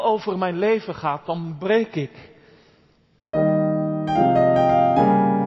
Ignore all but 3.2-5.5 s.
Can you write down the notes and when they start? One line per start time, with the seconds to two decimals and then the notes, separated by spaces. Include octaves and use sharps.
3.33 D#3 G3 A#3 D#5
4.07 G5
4.15 C3 F3 G#3 F5
4.35 D#5
4.56 G5
4.69 F5
4.96 C#3 G3 A#3 G#5